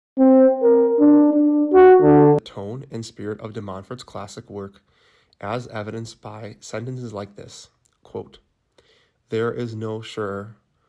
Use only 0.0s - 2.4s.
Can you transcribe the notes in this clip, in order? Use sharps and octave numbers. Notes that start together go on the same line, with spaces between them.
C4
A#4
D4
D4
F#4
D3